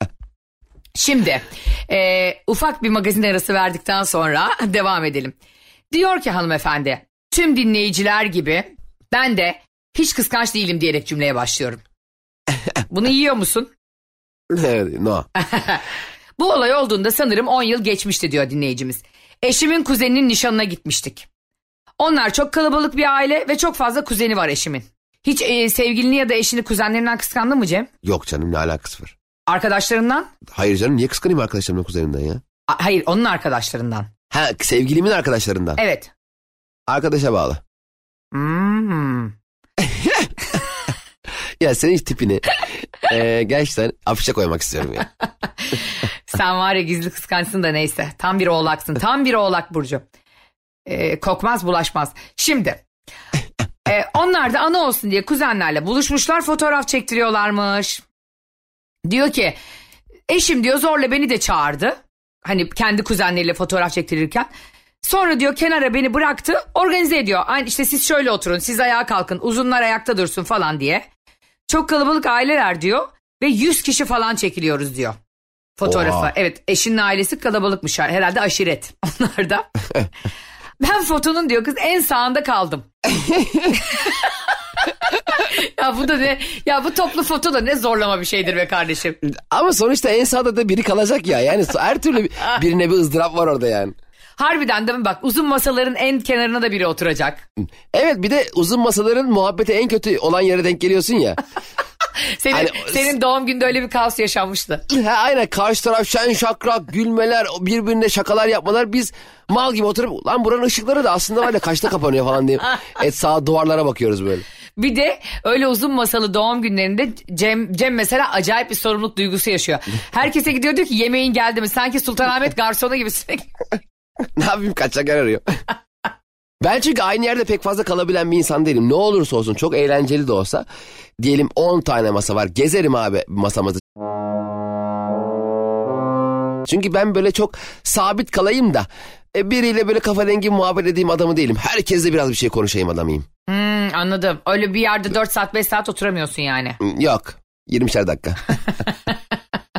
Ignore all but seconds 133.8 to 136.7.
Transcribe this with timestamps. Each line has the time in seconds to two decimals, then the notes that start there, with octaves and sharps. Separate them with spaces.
133.99 G#2
134.36 G#2
135.10 A2
135.85 C3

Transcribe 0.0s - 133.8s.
Şimdi e, ufak bir magazin arası verdikten sonra devam edelim. Diyor ki hanımefendi tüm dinleyiciler gibi ben de hiç kıskanç değilim diyerek cümleye başlıyorum. Bunu yiyor musun? Evet, no. Bu olay olduğunda sanırım 10 yıl geçmişti diyor dinleyicimiz. Eşimin kuzeninin nişanına gitmiştik. Onlar çok kalabalık bir aile ve çok fazla kuzeni var eşimin. Hiç e, sevgilini ya da eşini kuzenlerinden kıskandın mı Cem? Yok canım ne alakası var. Arkadaşlarından? Hayır canım niye kıskanayım arkadaşlarımın kuzeninden ya? A- hayır onun arkadaşlarından. Ha sevgilimin arkadaşlarından. Evet. Arkadaşa bağlı. Hmm. Ya senin tipini e, gerçekten afişe koymak istiyorum ya. Sen var ya gizli kıskançsın da neyse. Tam bir oğlaksın. Tam bir oğlak Burcu. Ee, kokmaz bulaşmaz. Şimdi e, onlar da ana olsun diye kuzenlerle buluşmuşlar fotoğraf çektiriyorlarmış. Diyor ki eşim diyor zorla beni de çağırdı. Hani kendi kuzenleriyle fotoğraf çektirirken. Sonra diyor kenara beni bıraktı organize ediyor. Aynı işte siz şöyle oturun siz ayağa kalkın uzunlar ayakta dursun falan diye. Çok kalabalık aileler diyor ve 100 kişi falan çekiliyoruz diyor. Fotoğrafı. Oha. Evet eşinin ailesi kalabalıkmış herhalde aşiret onlar da. ben fotonun diyor kız en sağında kaldım. ya bu da ne ya bu toplu foto da ne zorlama bir şeydir be kardeşim. Ama sonuçta en sağda da biri kalacak ya. Yani her türlü bir- birine bir ızdırap var orada yani. Harbiden de mi bak uzun masaların en kenarına da biri oturacak. Evet bir de uzun masaların muhabbete en kötü olan yere denk geliyorsun ya. Senin, Hani- senin doğum günde öyle bir kaos yaşanmıştı. ha, aynen karşı taraf şen şakrak gülmeler birbirine şakalar yapmalar biz mal gibi oturup lan buranın ışıkları da aslında var ya kaçta kapanıyor falan diye. Et sağa duvarlara bakıyoruz böyle. Bir de öyle uzun masalı doğum günlerinde Cem, Cem mesela acayip bir sorumluluk duygusu yaşıyor. Herkese gidiyor diyor ki yemeğin geldi mi? Sanki Sultanahmet garsonu gibi sürekli. ne yapayım kaçacak yer arıyor. Ben çünkü aynı yerde pek fazla kalabilen bir insan değilim. Ne olursa olsun çok eğlenceli de olsa diyelim 10 tane masa var. Gezerim abi masamızda.